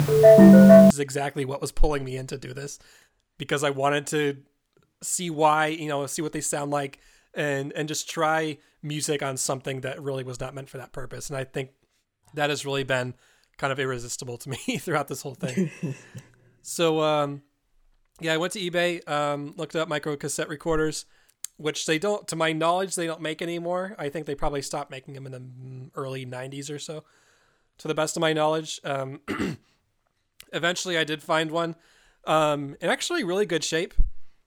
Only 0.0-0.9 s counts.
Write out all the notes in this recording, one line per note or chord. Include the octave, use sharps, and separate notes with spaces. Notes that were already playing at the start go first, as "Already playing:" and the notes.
Already playing: D3
A4
E5
G3 E4
C5
E5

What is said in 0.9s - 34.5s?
is exactly what was pulling me in to do this because I wanted to see why, you know, see what they sound like and and just try music on something that really was not meant for that purpose. And I think that has really been kind of irresistible to me throughout this whole thing. so um yeah, I went to eBay, um, looked up micro cassette recorders, which they don't, to my knowledge, they don't make anymore. I think they probably stopped making them in the early 90s or so, to the best of my knowledge. Um, eventually, I did find one um, in actually really good shape,